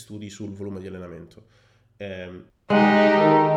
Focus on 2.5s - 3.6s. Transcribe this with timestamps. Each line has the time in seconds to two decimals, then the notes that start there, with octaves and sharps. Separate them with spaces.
2.70 G#3 D#4 G4 F#5
3.18 D#3 A4 A#5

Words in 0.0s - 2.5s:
studi sul volume di allenamento eh,